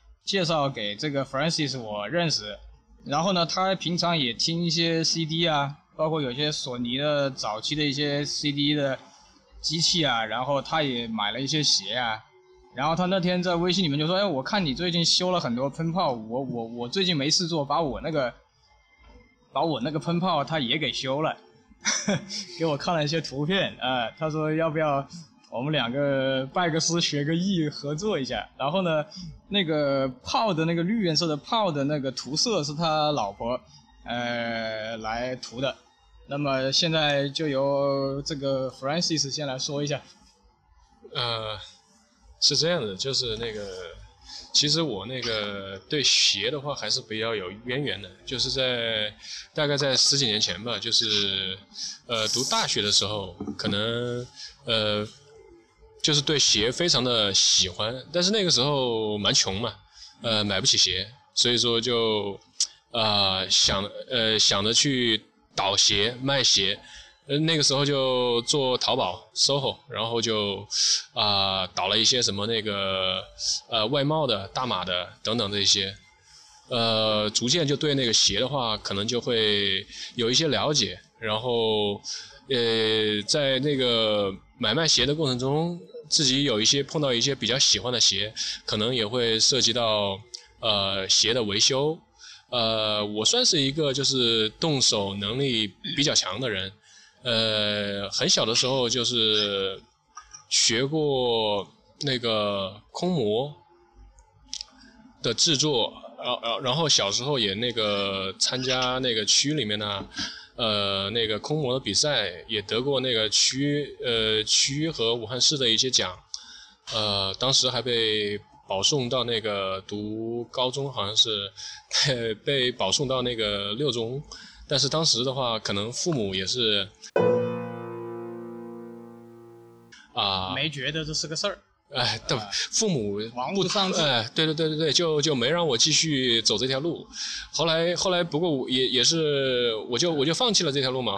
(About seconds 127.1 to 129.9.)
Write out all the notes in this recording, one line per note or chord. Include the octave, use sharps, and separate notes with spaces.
A#2 F3 B4